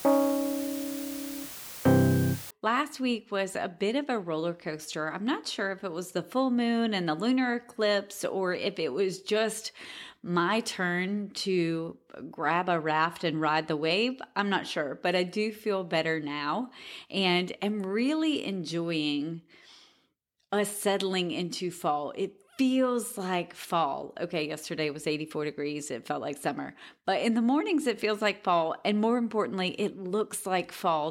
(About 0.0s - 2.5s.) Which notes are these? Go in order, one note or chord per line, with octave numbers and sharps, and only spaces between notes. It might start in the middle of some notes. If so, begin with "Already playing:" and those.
C#4 D#4
G2 C3 E3 C4 G6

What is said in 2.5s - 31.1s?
Last week was a bit of a roller coaster. I'm not sure if it was the full moon and the lunar eclipse or if it was just my turn to grab a raft and ride the wave. I'm not sure, but I do feel better now and am really enjoying us settling into fall. It feels like fall. Okay, yesterday was 84 degrees. It felt like summer. But in the mornings, it feels like fall. And more importantly, it looks like fall.